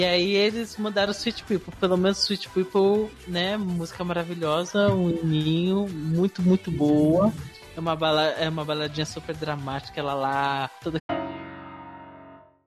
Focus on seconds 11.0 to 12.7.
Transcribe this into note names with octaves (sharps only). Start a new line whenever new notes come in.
C#2 F#2 D#4 E4 F5 F#7